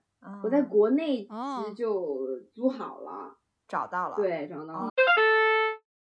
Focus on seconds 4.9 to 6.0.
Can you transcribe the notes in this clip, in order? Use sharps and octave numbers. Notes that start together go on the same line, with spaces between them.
C5
F5
A4